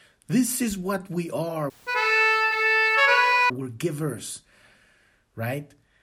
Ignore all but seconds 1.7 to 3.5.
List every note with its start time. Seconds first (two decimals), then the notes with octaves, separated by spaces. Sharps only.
1.88 B4
1.95 A4
2.52 A4
2.97 C#5
3.08 B4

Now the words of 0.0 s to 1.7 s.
This is what we are.